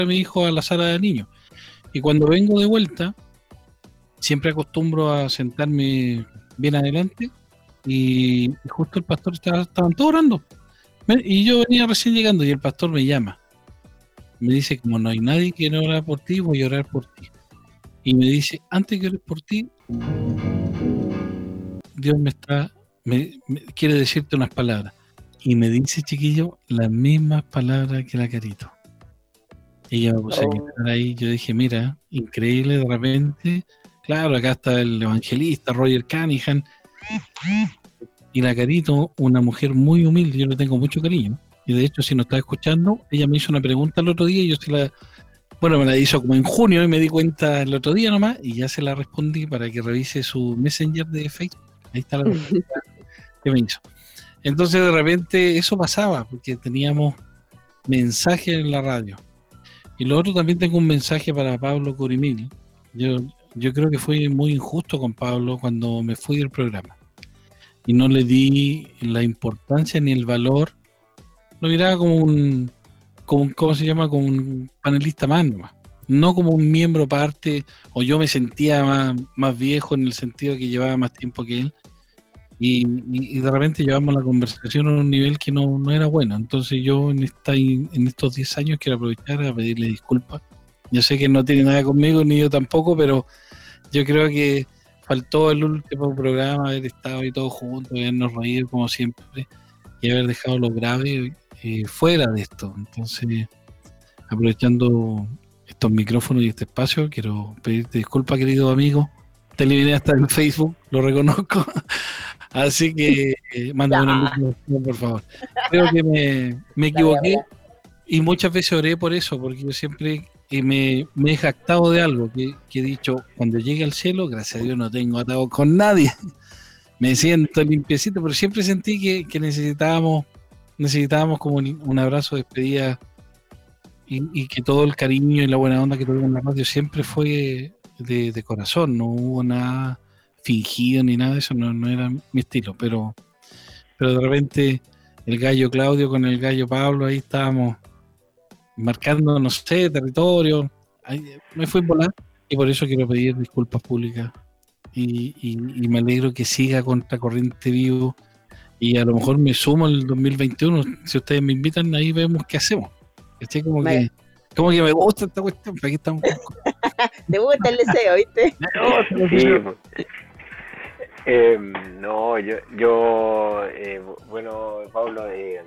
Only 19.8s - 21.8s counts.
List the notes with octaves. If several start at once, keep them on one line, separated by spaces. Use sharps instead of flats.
A#1
G#2 D#3 A#3
F#1
F#2 E3
C#2
B2 G#3 B3 D#4
F#2